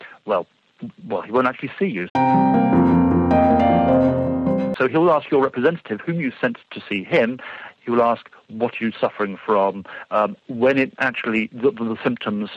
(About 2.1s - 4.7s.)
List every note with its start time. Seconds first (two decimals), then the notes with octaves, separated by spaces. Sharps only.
2.15 C3 G5 A#5
2.34 G3
2.54 A#3
2.73 F2
2.92 F2
3.11 F2
3.31 A#3 D#5 G5
3.50 A#3
3.59 D5 F5
3.70 F2
3.88 C3 C5 D#5
4.08 C3
4.27 C3
4.46 G3 C5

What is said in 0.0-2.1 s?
well, well, he won't actually see you.